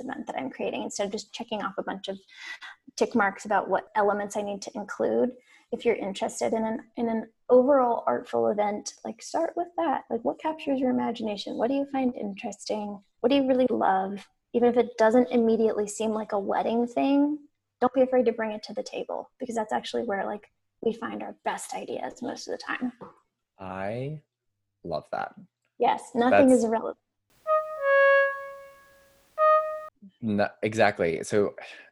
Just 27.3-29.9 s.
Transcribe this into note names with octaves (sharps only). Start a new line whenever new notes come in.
D#5
C#5
D#5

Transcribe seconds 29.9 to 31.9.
No, exactly. So